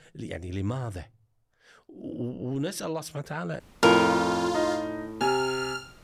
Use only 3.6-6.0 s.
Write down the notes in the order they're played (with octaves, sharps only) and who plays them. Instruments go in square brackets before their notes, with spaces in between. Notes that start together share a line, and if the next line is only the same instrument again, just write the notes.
[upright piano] F2 [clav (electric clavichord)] A2 [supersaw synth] F4 [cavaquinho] A#4
[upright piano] D#4
[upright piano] C3 G#5 [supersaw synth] F6